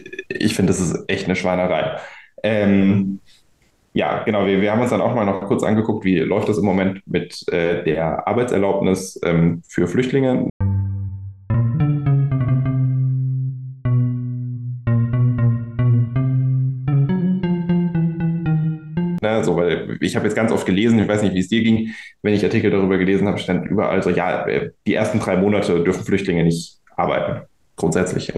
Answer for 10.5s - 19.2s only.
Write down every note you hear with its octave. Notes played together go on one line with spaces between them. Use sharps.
G2
A2
A#2
D#3
D3
C#3
C3
B2
C3
C3
B2
A#2
B2
A#2
B2
A#2
C3
D3
C#3
F#3
F3
F#3
F3
F3
E3
E3
D#3
F3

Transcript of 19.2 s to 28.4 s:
Ne? So, weil ich habe jetzt ganz oft gelesen, ich weiß nicht, wie es dir ging, wenn ich Artikel darüber gelesen habe, stand überall so, ja, äh, die ersten drei Monate dürfen Flüchtlinge nicht arbeiten. Grundsätzlich.